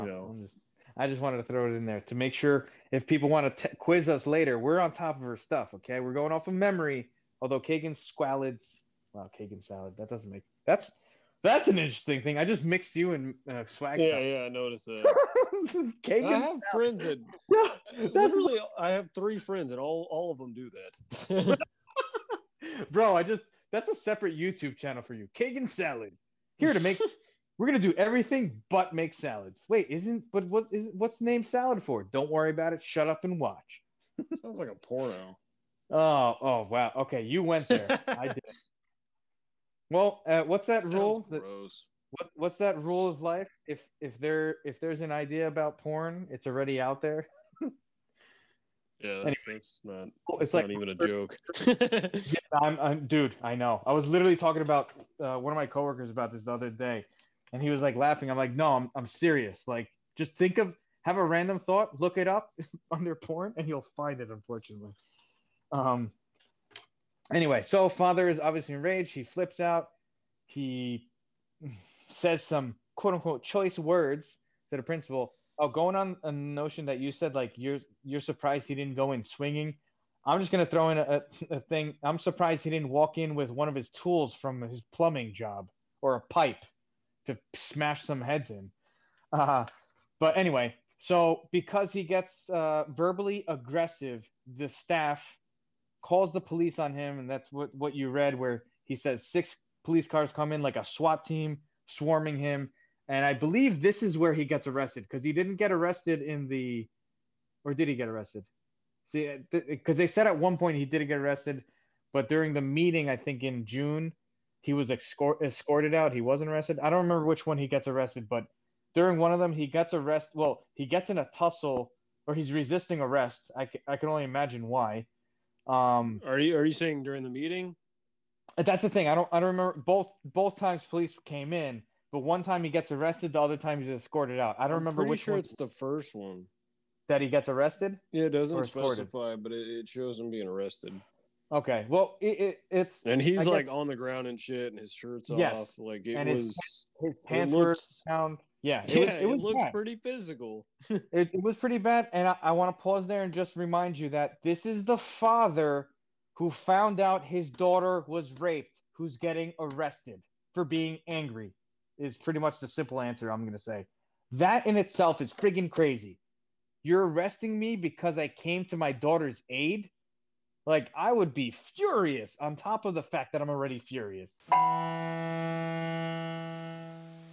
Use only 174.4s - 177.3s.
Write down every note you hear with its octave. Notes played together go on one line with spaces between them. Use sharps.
E3 F#5 G5 B5